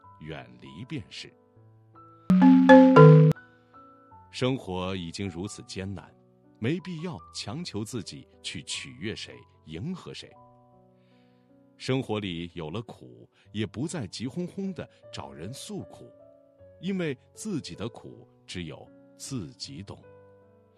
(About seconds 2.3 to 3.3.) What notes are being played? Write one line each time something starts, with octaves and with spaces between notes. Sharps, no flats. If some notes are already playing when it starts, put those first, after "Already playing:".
Already playing: F#3
C4
C4 C5
D#3 A4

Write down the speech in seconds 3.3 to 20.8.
生活已经如此艰难。没必要强求自己去取悦谁、迎合谁。生活里有了苦，也不再急哄哄的找人诉苦，因为自己的苦只有自己懂。